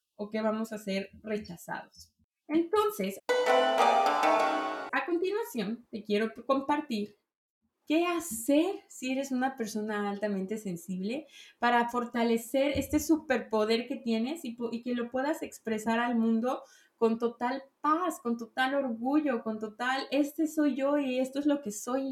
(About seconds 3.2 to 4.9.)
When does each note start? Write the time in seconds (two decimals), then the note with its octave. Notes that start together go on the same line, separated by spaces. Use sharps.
3.29 B4
3.46 A3 C4 F#5
3.78 A#3 G4 G#4 D5
4.06 D3
4.23 D#3 A3
4.39 C#3 F#4